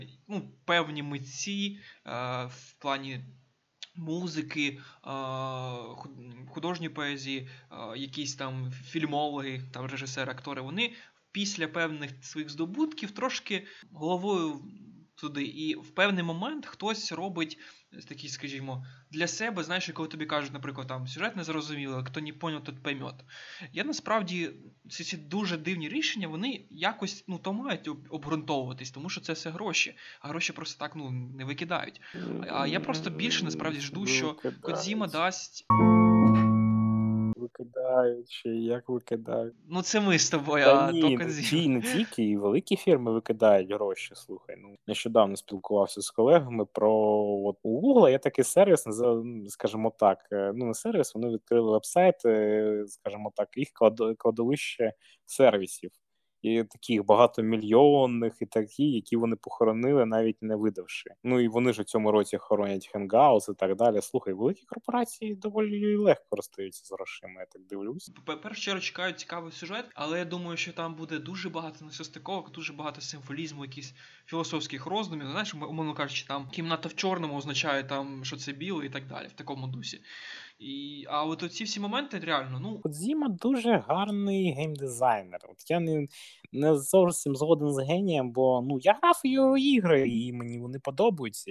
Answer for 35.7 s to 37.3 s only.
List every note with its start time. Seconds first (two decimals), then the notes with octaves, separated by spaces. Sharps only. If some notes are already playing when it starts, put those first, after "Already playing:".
Already playing: A2 A#5 C#6
35.79 F3 A3
36.22 A2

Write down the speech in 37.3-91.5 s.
Викидають ще як викидають. Ну, це ми з тобою, Та а ні, то Кодзіма. не тільки і великі фірми викидають гроші. Слухай. Ну нещодавно спілкувався з колегами про от у Google є такий сервіс, скажімо так, е, ну не сервіс, вони відкрили веб-сайт, е, скажімо так, їх кладовище сервісів і таких багатомільйонних, і такі, які вони похоронили, навіть не видавши. Ну і вони ж у цьому році хоронять Hangouts і так далі. Слухай, великі корпорації доволі легко користуються з грошима. Я так дивлюсь. Перш чергу чекаю цікавий сюжет, але я думаю, що там буде дуже багато нестиковок, дуже багато символізму, якісь філософських роздумів. Знаєш, умовно кажучи, там кімната в чорному означає там, що це біле, і так далі, в такому дусі. І, А от оці всі моменти реально, ну. Кодзіма дуже гарний геймдизайнер. От я не не зовсім згоден з генієм, бо ну я грав його ігри, і мені вони подобаються.